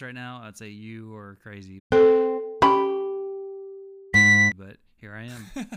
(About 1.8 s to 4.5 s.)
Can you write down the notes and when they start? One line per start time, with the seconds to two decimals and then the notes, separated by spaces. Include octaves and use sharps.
1.92 C4 A4
2.62 C#4 G4 B5
4.14 G#2 B6